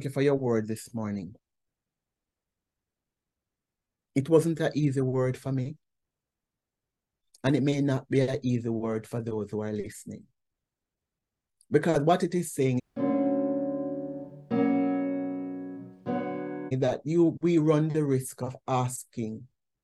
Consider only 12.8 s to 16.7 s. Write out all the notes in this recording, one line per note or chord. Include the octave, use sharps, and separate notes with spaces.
D2 D3 F#3 A#3 C#4
B2 F#3 A#3 C#4
D3 F#3 B3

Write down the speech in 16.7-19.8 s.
is that you we run the risk of asking